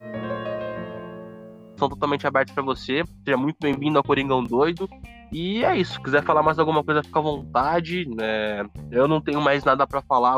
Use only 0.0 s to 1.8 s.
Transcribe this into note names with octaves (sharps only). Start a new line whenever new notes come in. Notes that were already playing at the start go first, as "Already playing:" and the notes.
Already playing: A#2 A3 D#5
A#2 F#3 A3 C#5
C5
C#5
D#5
C5
A2 F3 A3 C#5
C#5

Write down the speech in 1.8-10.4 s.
estão totalmente abertas para você. Seja muito bem-vindo ao Coringão Doido. E é isso. Se quiser falar mais alguma coisa, fica à vontade. Né? Eu não tenho mais nada para falar.